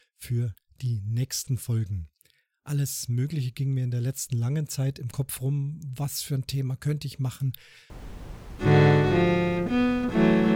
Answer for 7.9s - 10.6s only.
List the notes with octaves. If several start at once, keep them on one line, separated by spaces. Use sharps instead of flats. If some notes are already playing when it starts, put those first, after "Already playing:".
G#2 D3 F#4
F3
B3
E3 F#3 A3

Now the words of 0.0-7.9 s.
für die nächsten Folgen alles Mögliche ging mir in der letzten langen Zeit im Kopf rum. Was für ein Thema könnte ich machen?